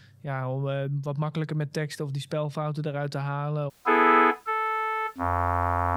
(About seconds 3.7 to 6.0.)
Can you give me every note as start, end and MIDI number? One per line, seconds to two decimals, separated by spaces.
3.86 4.30 59
3.86 4.30 64
3.86 4.30 68
3.86 4.30 69
4.46 5.06 69
5.18 5.94 41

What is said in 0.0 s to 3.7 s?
ja, om eh, wat makkelijker met teksten of die spelfouten eruit te halen?